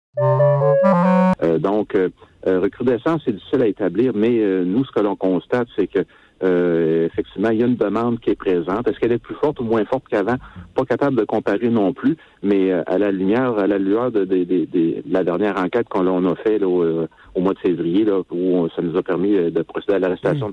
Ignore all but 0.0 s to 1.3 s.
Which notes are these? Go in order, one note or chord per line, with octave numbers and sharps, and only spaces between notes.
C3 D5
C#3 D5
D3 C#5
G3
F3
F#3 C5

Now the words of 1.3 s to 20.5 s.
donc, euh, recrudescence, c'est difficile à établir, mais euh, nous, ce que l'on constate, c'est que euh, effectivement, il y a une demande qui est présente. Est-ce qu'elle est plus forte ou moins forte qu'avant? Pas capable de comparer non plus, mais à la lumière, à la lueur de, la dernière enquête qu'on a fait au, mois de février, là, où ça nous a permis de procéder à l'arrestation mm.